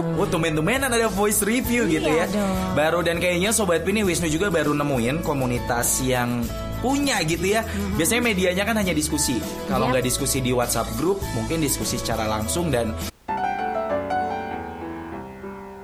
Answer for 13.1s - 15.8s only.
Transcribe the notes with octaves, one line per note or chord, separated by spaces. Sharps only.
C2 A5
F#5
G5
A3 F#5
E5
F#2 D5
F#5
A3
G5
E2
E3
C2
G3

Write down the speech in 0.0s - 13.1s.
oh tumen-tumenan ada voice review gitu ya. Iya dong. Baru dan kayaknya sobat Pini Wisnu juga baru nemuin komunitas yang punya gitu ya. Biasanya medianya kan hanya diskusi. Kalau Yap. nggak diskusi di WhatsApp grup, mungkin diskusi secara langsung dan